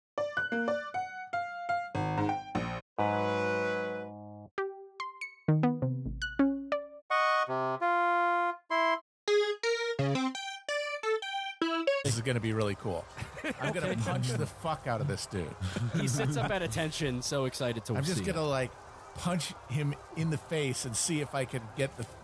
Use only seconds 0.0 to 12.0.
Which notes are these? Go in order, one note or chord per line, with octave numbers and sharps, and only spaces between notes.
D5
F#6
A#3
D5
F#5
F5
F5
G#1
G#2
G5
A#1
G#2 F#3 B4
G4
C6
C#7
D#3
B3
C3
A1
F#6
C#4
D5
D#5 F#5 C#6
C3
F4
E4 C6
G#4
A#4
C#3
C4
G5
D5
A4
G5
E4
C#5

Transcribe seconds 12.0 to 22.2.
This is going to be really cool. I'm going to punch the fuck out of this dude. He sits up at attention, so excited to I'm just going to like punch him in the face and see if I can get the